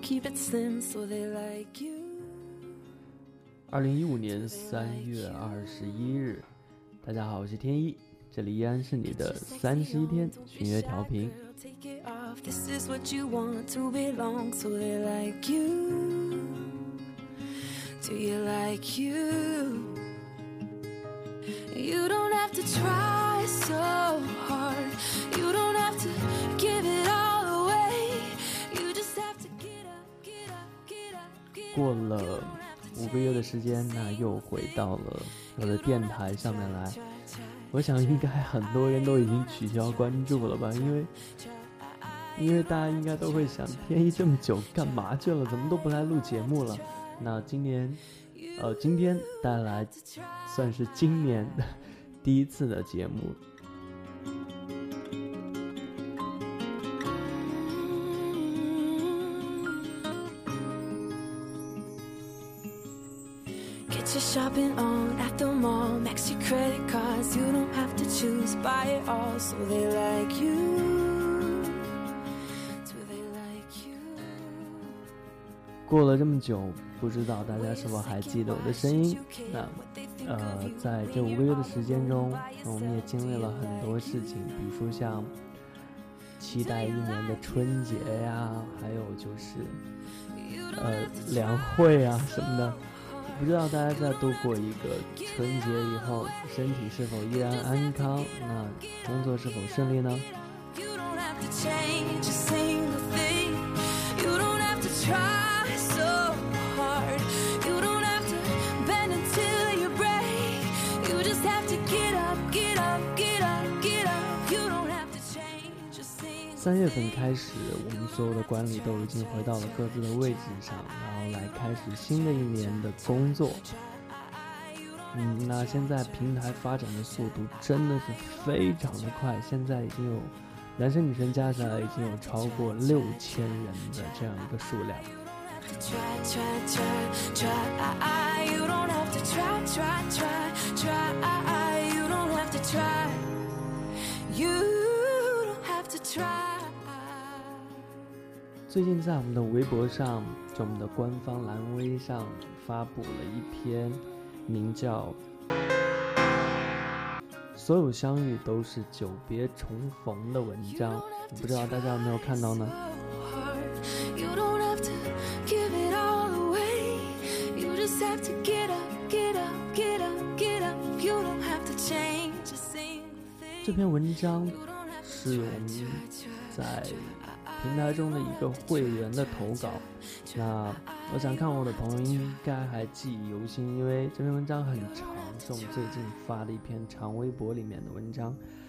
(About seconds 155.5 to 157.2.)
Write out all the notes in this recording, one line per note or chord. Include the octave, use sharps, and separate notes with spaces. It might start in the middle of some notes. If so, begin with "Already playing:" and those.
Already playing: D#2 C#3 E3 B4
C5
D2 C3 E3 C5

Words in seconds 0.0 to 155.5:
keep it slim so they like you. 二零一五年三月二十一日，大家好，我是天一，这里依然是你的三十一天巡乐调频。Take it off, this is what you want to belong, so they like you. Do you like you? You don't have to try so 过了五个月的时间，那又回到了我的电台上面来。我想应该很多人都已经取消关注了吧，因为因为大家应该都会想，天一这么久干嘛去了？怎么都不来录节目了？那今年，呃，今天带来算是今年第一次的节目。Get your shopping on at the mall. Max your credit cards. You don't have to choose. Buy it all so they like you. Do they like you? 过了这么久，不知道大家是否还记得我的声音？那呃，在这五个月的时间中，我们也经历了很多事情，比如说像期待一年的春节呀，还有就是呃两会啊什么的。不知道大家在度过一个春节以后，身体是否依然安康？那工作是否顺利呢？三月份开始，我们所有的管理都已经回到了各自的位置上，然后来开始新的一年的工作。嗯，那现在平台发展的速度真的是非常的快，现在已经有男生女生加起来已经有超过六千人的这样一个数量。you don't have to try try, try, try you don't have to try. You don't have to try, 最近在我们的微博上，就我们的官方蓝微上发布了一篇名叫